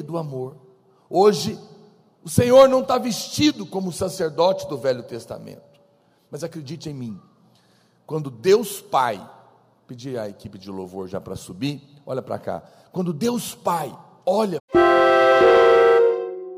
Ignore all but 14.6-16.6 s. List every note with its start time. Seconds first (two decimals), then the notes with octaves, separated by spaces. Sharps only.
14.75 F4 G4 C5 E5
15.41 F#4 A#4